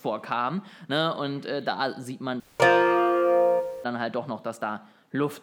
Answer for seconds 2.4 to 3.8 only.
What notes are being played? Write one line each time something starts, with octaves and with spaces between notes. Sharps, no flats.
F3 A#3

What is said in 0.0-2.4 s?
vorkam. Ne? Und äh, da sieht man